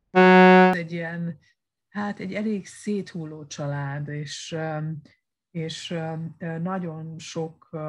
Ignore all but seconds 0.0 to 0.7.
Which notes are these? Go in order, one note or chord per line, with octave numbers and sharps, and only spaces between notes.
F#3